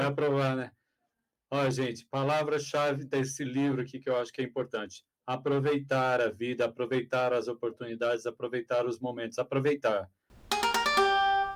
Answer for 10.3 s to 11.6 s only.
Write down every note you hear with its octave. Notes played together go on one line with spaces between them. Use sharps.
G#4
A#4
A#4
D5
G4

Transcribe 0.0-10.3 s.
Vai aprovar, né? Olha, gente, palavra-chave desse livro aqui que eu acho que é importante. Aproveitar a vida, aproveitar as oportunidades, aproveitar os momentos, aproveitar.